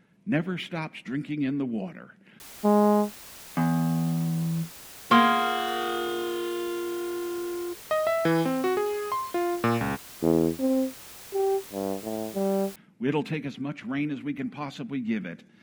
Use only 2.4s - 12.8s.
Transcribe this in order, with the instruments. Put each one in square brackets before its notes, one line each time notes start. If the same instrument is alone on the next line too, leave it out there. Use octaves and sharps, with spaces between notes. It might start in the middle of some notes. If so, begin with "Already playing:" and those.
[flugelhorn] G#3
[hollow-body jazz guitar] E2
[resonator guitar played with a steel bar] A#3 [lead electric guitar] F4 F#5 [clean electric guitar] G#4 A#4 C6
[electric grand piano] D#5
E5
E3
C4
F#4
G#4
C6
F4
A#2
C#2
[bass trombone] E2
C4
[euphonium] G4
G2
A2
G3